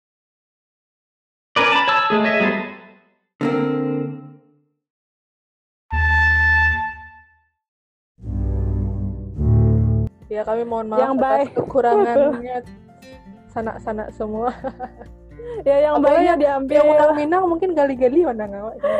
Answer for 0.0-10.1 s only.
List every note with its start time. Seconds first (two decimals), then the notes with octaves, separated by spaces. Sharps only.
1.56 C#4 A#4 B4 D5
1.72 A5 B5
1.88 C#5 A5 E6
2.10 G#3 A3 G#4
2.24 C#5 D#5 E5
2.40 F#3 G3 B3 A4 C5
3.41 D3 A#3 C4
5.92 D#2 A5
8.23 B1 G2
9.37 D2 A2